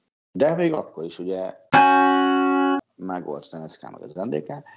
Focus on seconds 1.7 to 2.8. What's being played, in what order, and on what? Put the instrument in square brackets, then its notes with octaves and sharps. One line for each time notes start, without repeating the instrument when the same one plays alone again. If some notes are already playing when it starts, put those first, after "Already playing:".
[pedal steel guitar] C#4 F#4 G#5 G6